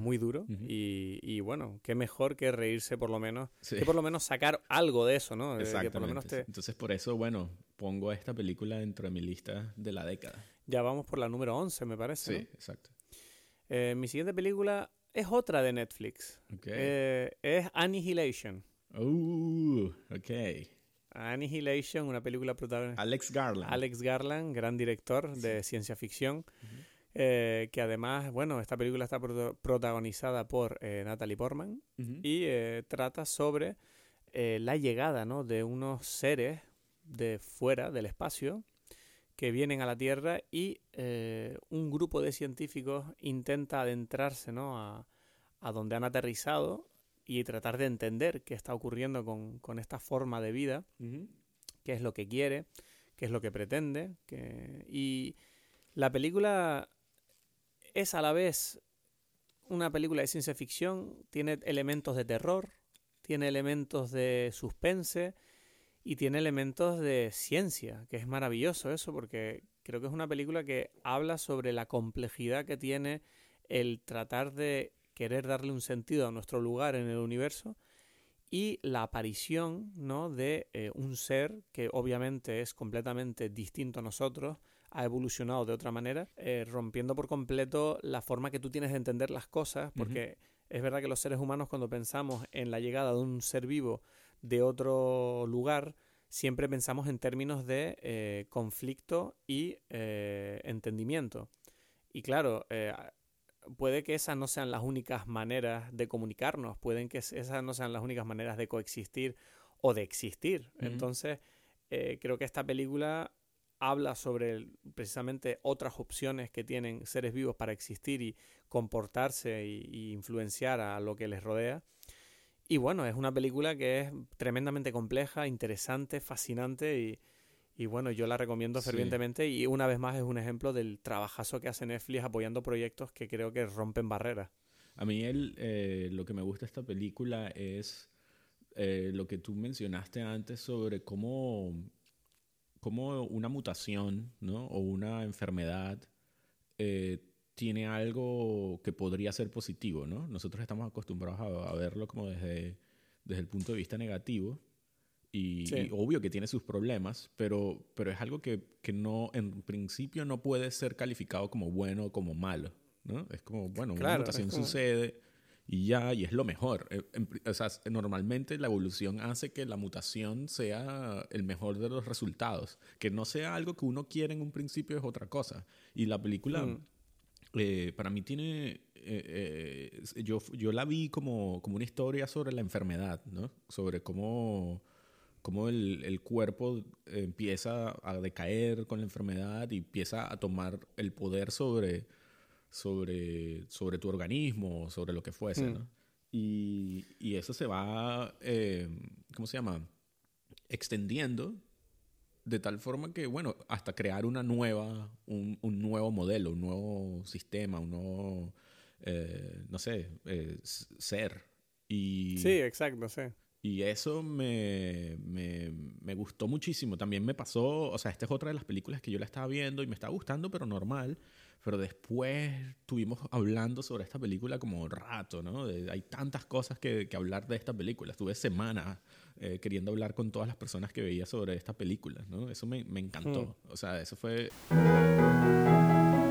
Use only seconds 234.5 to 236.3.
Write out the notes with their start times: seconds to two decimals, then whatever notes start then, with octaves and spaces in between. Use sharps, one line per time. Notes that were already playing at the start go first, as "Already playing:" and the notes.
234.71 E2 B4
234.78 A#4
234.85 G#4 B4
234.94 A#4 C#5
235.18 B2 G#4 B4
235.42 F#4 A#4
235.66 E2 E4 G#4
235.89 E4 G#4
236.13 C#4 E4